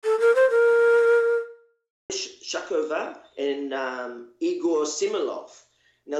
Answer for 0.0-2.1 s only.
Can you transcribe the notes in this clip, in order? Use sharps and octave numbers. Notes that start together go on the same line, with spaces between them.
A4
A#4
C5
A#4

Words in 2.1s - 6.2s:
Shakhova and um, Igor Semiletov. Now,